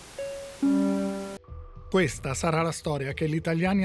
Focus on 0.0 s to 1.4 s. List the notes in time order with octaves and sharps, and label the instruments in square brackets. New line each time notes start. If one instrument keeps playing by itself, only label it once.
[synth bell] C#5
[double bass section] G3 [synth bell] C#4